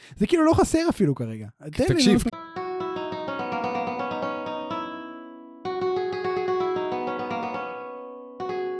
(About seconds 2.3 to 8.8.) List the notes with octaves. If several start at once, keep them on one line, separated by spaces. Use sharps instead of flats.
E4
F#4
E4
D#4
D#4
C#4
B3
A#3
B3
A#3
B3
C#4
D#4
C#4
D#4
E4
F#4
F#4
G#4
G#4
F#4
G#4
F#4
E4
D#4
B3
C#4
B3
A#3
B3
C#4
F#4
G#4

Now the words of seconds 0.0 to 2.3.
זה כאילו לא חסר אפילו כרגע. תקשיב.